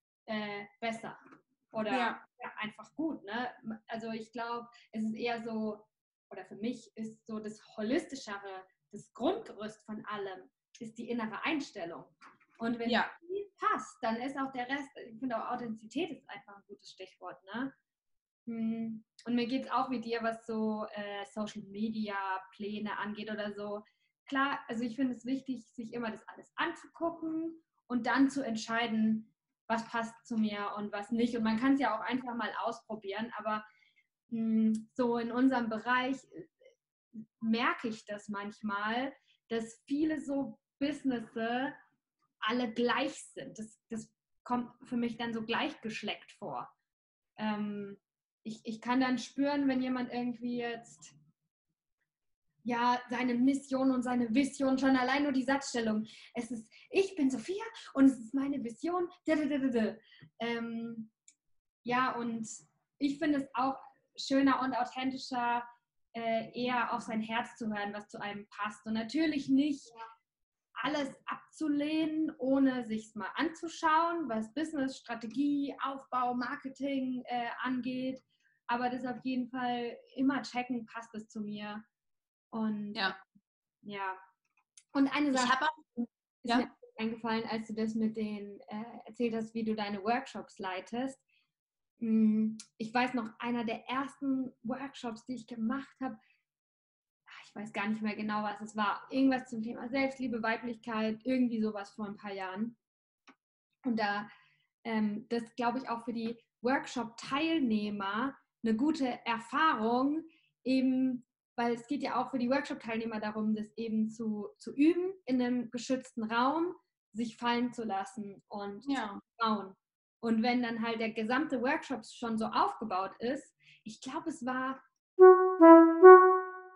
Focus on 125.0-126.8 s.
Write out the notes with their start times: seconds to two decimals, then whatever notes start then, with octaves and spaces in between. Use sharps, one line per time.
125.19 F#4
125.59 E4
126.01 F#4